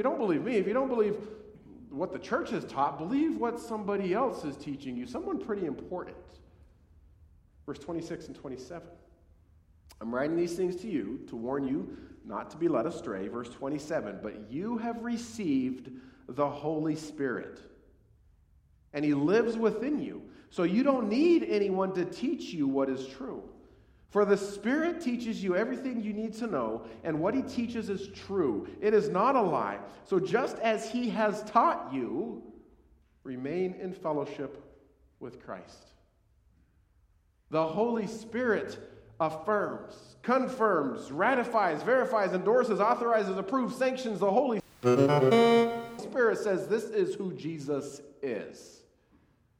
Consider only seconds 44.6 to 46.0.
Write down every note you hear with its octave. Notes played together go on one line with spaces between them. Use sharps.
B2
C#3
D3
C3
A#3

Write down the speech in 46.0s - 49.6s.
Spirit says this is who Jesus is.